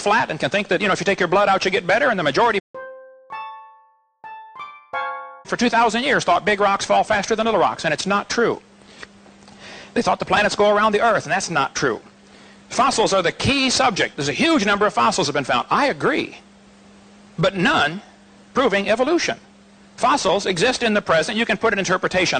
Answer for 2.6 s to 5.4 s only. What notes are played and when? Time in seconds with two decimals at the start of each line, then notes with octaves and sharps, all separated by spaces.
2.75 C5
3.30 A5 C#6
4.24 A5
4.56 C6 D6
4.93 C5 F5 G#5 A5 C#6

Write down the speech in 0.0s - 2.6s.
flat and can think that, you know, if you take your blood out, you get better. And the majority